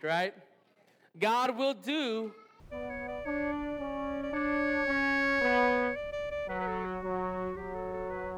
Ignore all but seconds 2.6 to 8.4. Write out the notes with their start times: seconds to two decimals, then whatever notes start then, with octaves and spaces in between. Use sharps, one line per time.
2.71 B3 D5
2.90 C#5
3.08 D5
3.26 D4 C#5
3.52 D5
3.79 C#4
4.23 D5
4.33 D4 C#5
4.87 C#4
5.41 B3
5.96 D5
6.12 D5
6.31 D5
6.49 F#3 B4
6.60 B4
6.67 A4
6.85 F#4
7.03 F#3
7.57 F#3 G4
7.75 A4
7.93 A4
8.10 B4